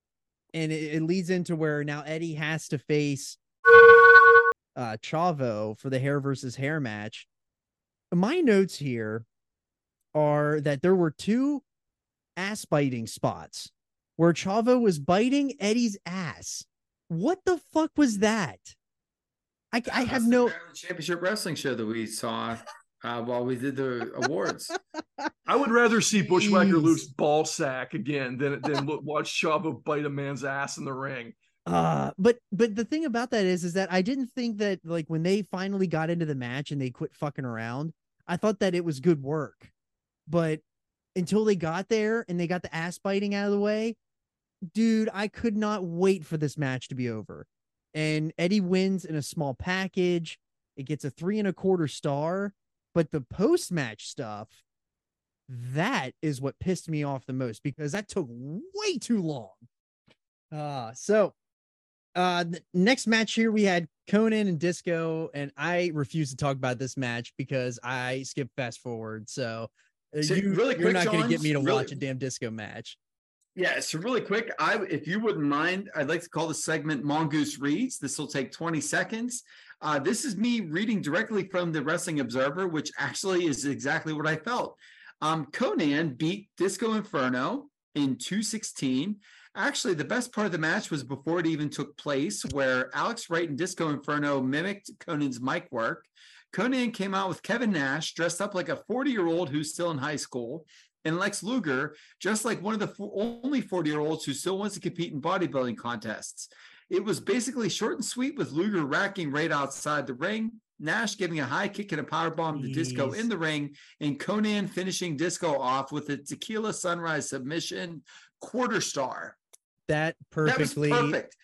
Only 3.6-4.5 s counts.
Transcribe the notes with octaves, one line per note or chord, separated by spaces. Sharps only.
A#4 C#6 F#6